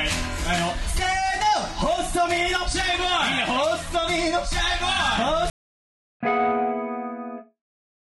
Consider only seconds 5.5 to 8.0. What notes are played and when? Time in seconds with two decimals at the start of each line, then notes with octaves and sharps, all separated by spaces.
6.23 A#3 B3 E4 G#4 E5 F#5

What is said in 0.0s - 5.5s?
はいよせーの細身のシャイボーイ。いいね細身のシャイボーイ。